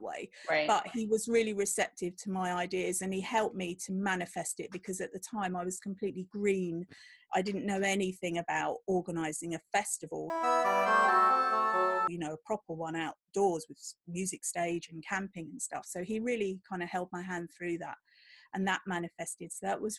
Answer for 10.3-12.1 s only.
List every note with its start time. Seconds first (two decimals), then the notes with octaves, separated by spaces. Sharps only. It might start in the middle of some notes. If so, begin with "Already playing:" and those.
Already playing: E4
10.43 B3 E5 E6
10.64 G3 D5 D6
10.86 A3 C5 C6
11.03 G5
11.07 F#4 A4 A5
11.30 C4
11.51 A3
11.73 F#3